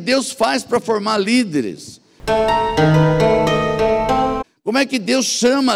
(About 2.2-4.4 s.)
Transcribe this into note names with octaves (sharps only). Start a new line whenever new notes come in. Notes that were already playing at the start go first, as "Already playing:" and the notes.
A3
A#5
D#3
B4
A3
D#5
A3
C4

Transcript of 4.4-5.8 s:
Como é que Deus chama